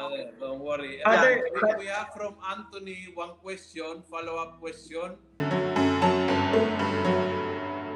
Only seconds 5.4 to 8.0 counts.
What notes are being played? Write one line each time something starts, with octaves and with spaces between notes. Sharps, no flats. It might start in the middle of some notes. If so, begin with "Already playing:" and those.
Already playing: F#2 D3 A3
F#3
F#2
F#3 A5
G1
A3
G2
F#3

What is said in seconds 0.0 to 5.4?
po, Father don't worry. Father, yeah, we, have from Anthony one question follow up question.